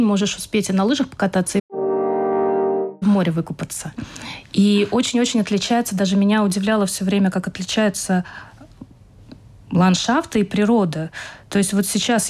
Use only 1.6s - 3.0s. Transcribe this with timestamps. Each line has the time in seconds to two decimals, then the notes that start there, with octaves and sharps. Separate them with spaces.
1.72 D3 G3 A#3 D#4 G4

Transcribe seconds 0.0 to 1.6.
можешь успеть и на лыжах покататься, и